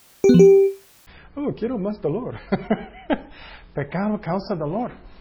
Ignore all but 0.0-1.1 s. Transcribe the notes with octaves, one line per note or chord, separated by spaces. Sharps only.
G4
B3
F3
G4